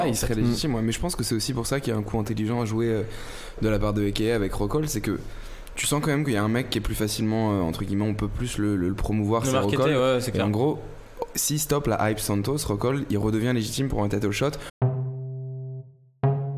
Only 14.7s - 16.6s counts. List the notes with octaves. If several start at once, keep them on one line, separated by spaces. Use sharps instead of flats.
C3
C#3